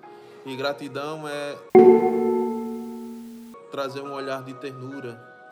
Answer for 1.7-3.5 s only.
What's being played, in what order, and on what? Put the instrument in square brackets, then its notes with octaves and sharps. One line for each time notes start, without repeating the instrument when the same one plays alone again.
[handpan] A#3 A4 [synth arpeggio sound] F#4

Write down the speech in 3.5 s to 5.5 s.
trazer um olhar de ternura.